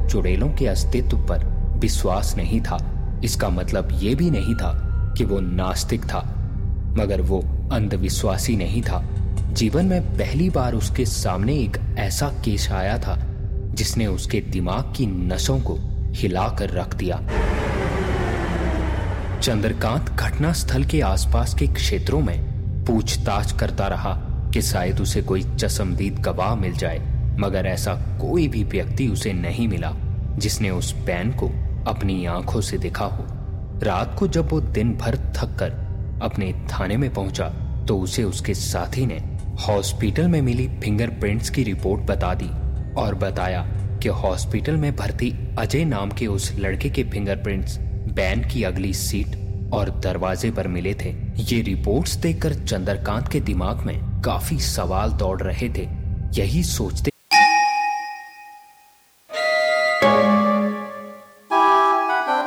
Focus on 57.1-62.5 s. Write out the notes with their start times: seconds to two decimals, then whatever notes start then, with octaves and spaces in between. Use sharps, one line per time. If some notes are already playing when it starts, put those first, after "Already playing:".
57.31 G5 G#5 A#6
59.33 D#5 F5 B6
60.02 G#3 C#5 D5
61.51 E4 G4 G#5
62.09 F#5 B5
62.27 C4 D4 G5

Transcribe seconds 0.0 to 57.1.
चुड़ैलों के अस्तित्व पर विश्वास नहीं था। इसका मतलब ये भी नहीं था कि वो नास्तिक था, मगर वो अंधविश्वासी नहीं था। जीवन में पहली बार उसके सामने एक ऐसा केस आया था जिसने उसके दिमाग की नसों को हिलाकर रख दिया। चंद्रकांत घटना स्थल के आसपास के क्षेत्रों में पूछताछ करता रहा कि शायद उसे कोई चशमदीद गवाह मिल जाए, मगर ऐसा कोई भी व्यक्ति उसे नहीं मिला, जिसने उस पैन को अपनी आँखों से देखा हो। रात को जब वो दिन भर थक कर अपने थाने में पहुँचा तो उसे उसके साथी ने हॉस्पिटल में मिली फिंगरप्रिंट्स की रिपोर्ट बता दी और बताया कि हॉस्पिटल में भर्ती अजय नाम के उस लड़के के फिंगरप्रिंट्स बैन की अगली सीट और दरवाजे पर मिले थे। ये रिपोर्ट्स देखकर चंद्रकांत के दिमाग में काफ़ी सवाल दौड़ रहे थे। यही सोचते